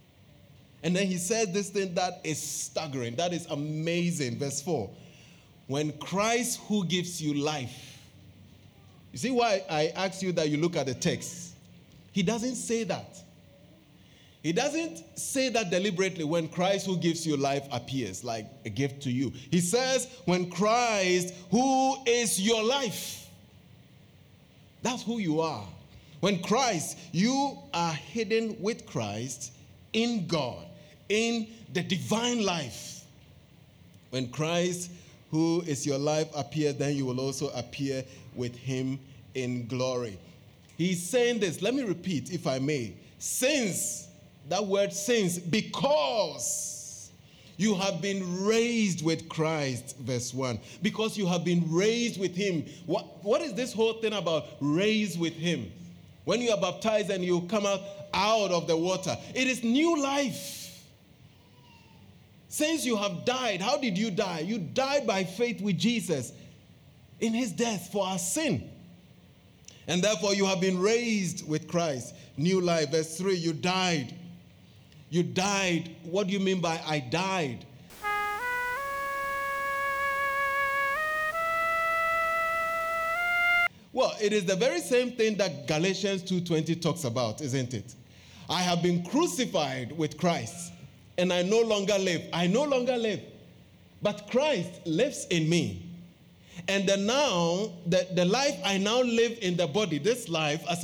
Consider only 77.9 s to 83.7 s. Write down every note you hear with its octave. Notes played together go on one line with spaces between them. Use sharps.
G#4
B4
C#5
D#5
E5
F5